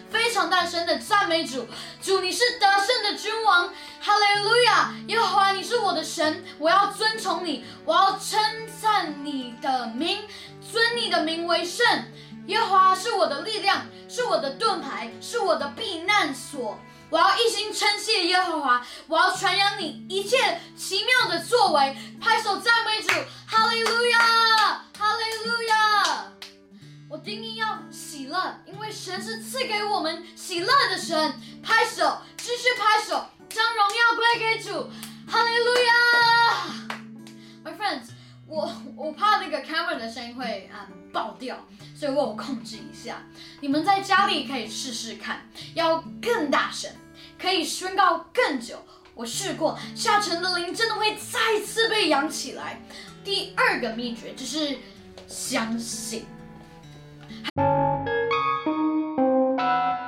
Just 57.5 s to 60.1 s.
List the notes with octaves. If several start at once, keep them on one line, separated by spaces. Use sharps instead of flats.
G1 C#4 A5
A#4 G#6
C#6 D#6
D#4
C4
F#5 B5 E6 F#6